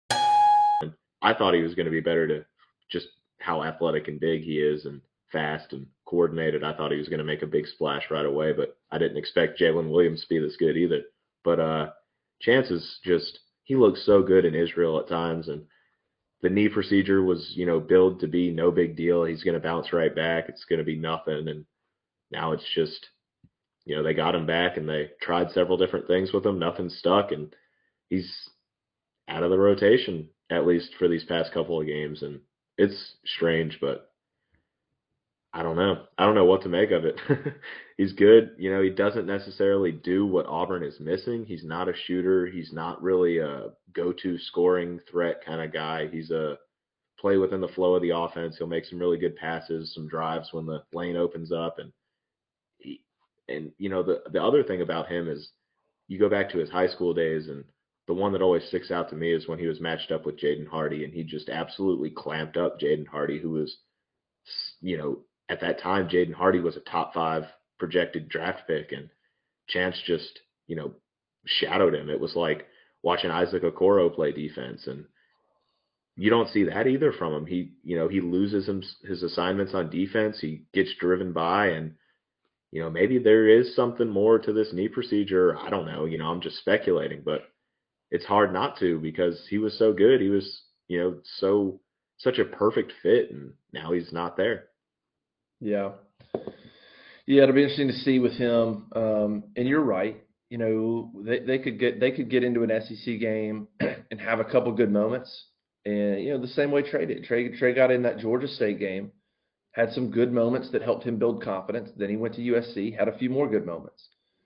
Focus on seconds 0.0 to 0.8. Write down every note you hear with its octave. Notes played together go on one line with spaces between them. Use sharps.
G#5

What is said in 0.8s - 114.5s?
And I thought he was going to be better to just how athletic and big he is and fast and coordinated. I thought he was going to make a big splash right away, but I didn't expect Jaylin Williams to be this good either. But uh, Chance is just he looks so good in Israel at times, and the knee procedure was you know billed to be no big deal. He's going to bounce right back. It's going to be nothing, and now it's just you know they got him back and they tried several different things with him. Nothing stuck, and he's out of the rotation at least for these past couple of games, and it's strange, but I don't know. I don't know what to make of it. he's good. You know, he doesn't necessarily do what Auburn is missing. He's not a shooter. He's not really a go-to scoring threat kind of guy. He's a play within the flow of the offense. He'll make some really good passes, some drives when the lane opens up and he and you know the the other thing about him is you go back to his high school days and the one that always sticks out to me is when he was matched up with Jaden Hardy and he just absolutely clamped up Jaden Hardy who was you know at that time, Jaden Hardy was a top five projected draft pick, and Chance just, you know, shadowed him. It was like watching Isaac Okoro play defense, and you don't see that either from him. He, you know, he loses him, his assignments on defense. He gets driven by, and you know, maybe there is something more to this knee procedure. I don't know. You know, I'm just speculating, but it's hard not to because he was so good. He was, you know, so such a perfect fit, and now he's not there. Yeah. Yeah, it'll be interesting to see with him. Um, and you're right. You know, they, they could get they could get into an SEC game and have a couple good moments. And you know, the same way Tre did. Tre Tre got in that Georgia State game had some good moments that helped him build confidence. Then he went to USC, had a few more good moments.